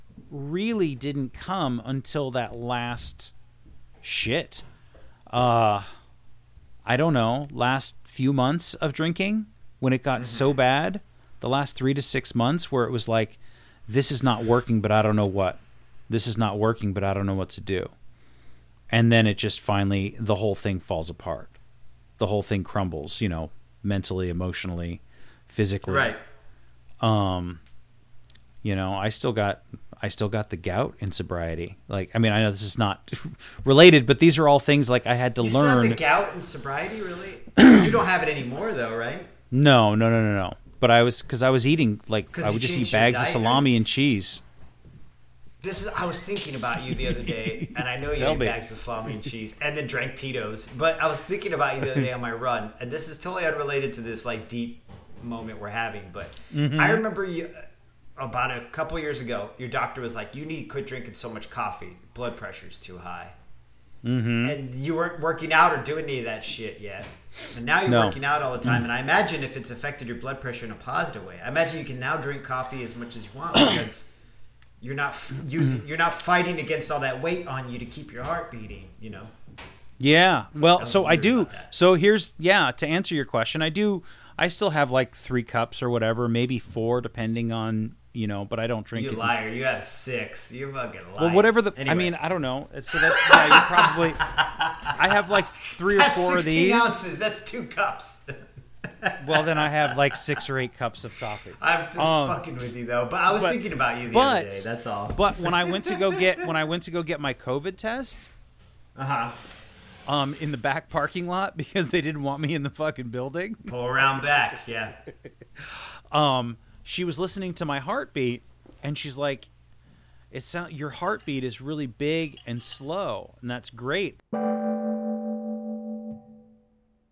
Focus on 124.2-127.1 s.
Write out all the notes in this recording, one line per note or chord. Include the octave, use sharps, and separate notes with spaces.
A3 B4 D5 F#5 G5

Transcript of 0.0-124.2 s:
really didn't come until that last shit. Uh, I don't know, last few months of drinking when it got so bad, the last three to six months where it was like, this is not working, but I don't know what. This is not working, but I don't know what to do. And then it just finally, the whole thing falls apart. The whole thing crumbles, you know, mentally, emotionally, physically right. um you know i still got i still got the gout in sobriety like i mean i know this is not related but these are all things like i had to You learn the gout and sobriety, really? you don't have it anymore, though, right? no no no no no but i was because i was eating like i would just eat bags of salami and cheese This is. I was thinking about you the other day, and I know you ate bags of salami and cheese, and then drank Tito's. But I was thinking about you the other day on my run, and this is totally unrelated to this like deep moment we're having. But Mm-hmm. I remember you about a couple years ago. Your doctor was like, "You need to quit drinking so much coffee. Blood pressure's too high." mm-hmm. And you weren't working out or doing any of that shit yet. And now you're No. working out all the time. And I imagine if it's affected your blood pressure in a positive way, I imagine you can now drink coffee as much as you want because you're not f- using, you're not fighting against all that weight on you to keep your heart beating. You know. Yeah. Well, was so I do. So here's yeah. To answer your question, I do. I still have like three cups or whatever, maybe four, depending on you know. But I don't drink You it. liar! You have six. You're fucking lying. Well, whatever the. I mean, I don't know. So that's yeah. You probably. I have like three or that's four of 16 these. ounces. That's two cups. Well, then I have like six or eight cups of coffee. I'm just Um, fucking with you though. But I was but- thinking about you the but- other day. That's all. But when I went to go get when I went to go get my COVID test, Uh huh. um, in the back parking lot because they didn't want me in the fucking building. Pull around back. Yeah. um, she was listening to my heartbeat, and she's like, "It sound your heartbeat is really big and slow, and that's great.